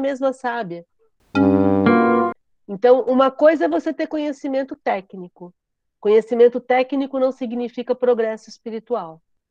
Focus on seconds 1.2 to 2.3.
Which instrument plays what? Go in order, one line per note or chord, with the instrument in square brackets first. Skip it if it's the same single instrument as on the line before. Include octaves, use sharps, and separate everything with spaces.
[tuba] G2 [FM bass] C#4
[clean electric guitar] A#3 [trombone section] F4 F#4 B4